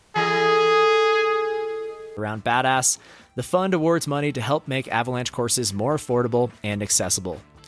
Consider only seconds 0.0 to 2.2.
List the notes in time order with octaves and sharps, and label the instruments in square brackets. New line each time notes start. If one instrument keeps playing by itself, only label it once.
[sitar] E3 A4 D#5 [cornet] G#4